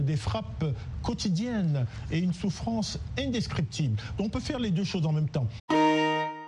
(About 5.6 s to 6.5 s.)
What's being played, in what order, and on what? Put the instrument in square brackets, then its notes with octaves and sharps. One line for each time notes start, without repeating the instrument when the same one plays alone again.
[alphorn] D#3 [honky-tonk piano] D#4 [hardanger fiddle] A#4 [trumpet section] A#5